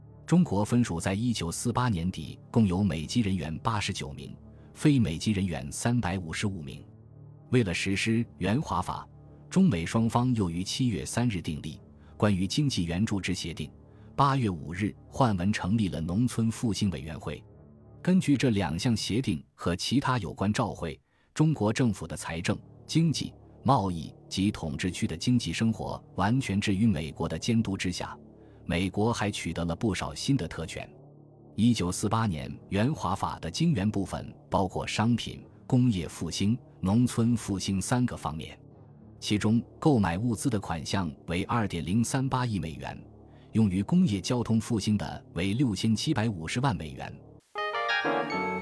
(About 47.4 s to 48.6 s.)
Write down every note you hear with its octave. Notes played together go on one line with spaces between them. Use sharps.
G#4 D#5
A#4 D5 F5
G5 G#5 F6 G#6 A#6
D3 E3 A#3 B3 C#4
F#2 A4 C#7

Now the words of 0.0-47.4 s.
中国分署在一九四八年底共有美籍人员八十九名，非美籍人员三百五十五名。为了实施援华法，中美双方又于七月三日订立关于经济援助之协定。八月五日，焕文成立了农村复兴委员会。根据这两项协定和其他有关照会，中国政府的财政、经济。贸易及统治区的经济生活完全置于美国的监督之下，美国还取得了不少新的特权。一九四八年援华法的经援部分包括商品、工业复兴、农村复兴三个方面，其中购买物资的款项为二点零三八亿美元，用于工业交通复兴的为六千七百五十万美元，